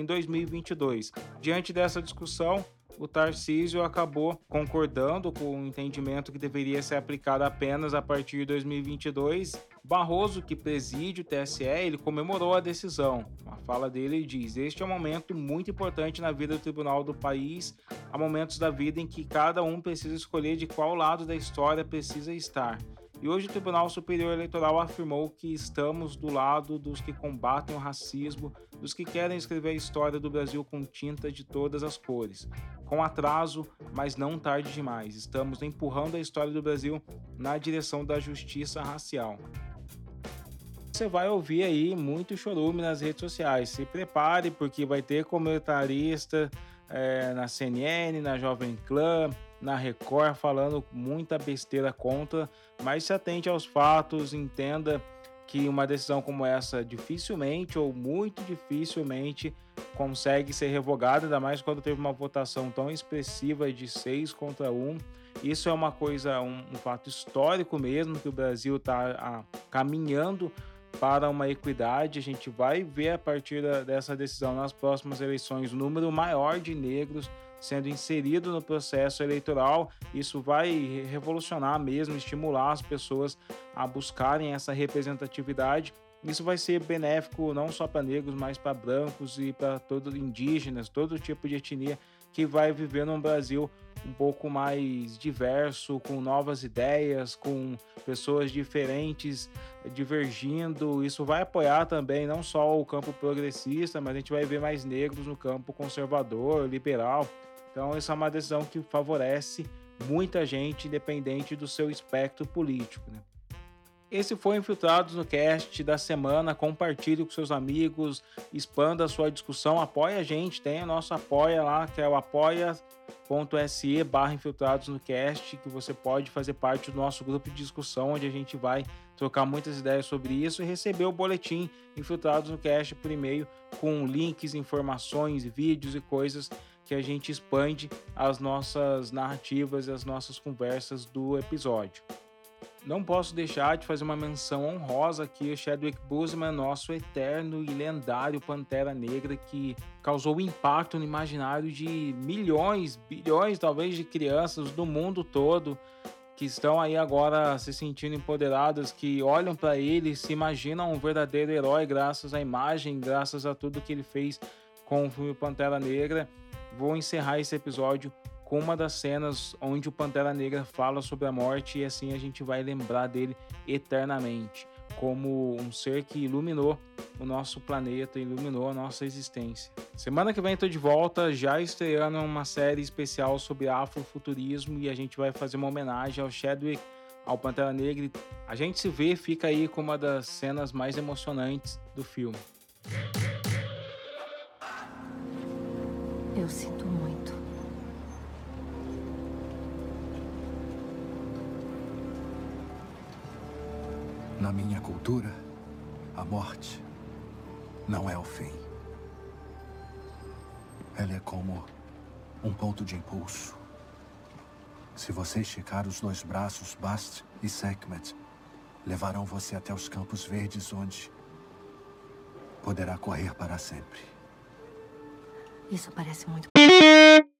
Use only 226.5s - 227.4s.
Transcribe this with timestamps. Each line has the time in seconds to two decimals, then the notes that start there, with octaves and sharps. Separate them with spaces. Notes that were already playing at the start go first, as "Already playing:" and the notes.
226.57 D4
226.69 F#4
226.81 D#4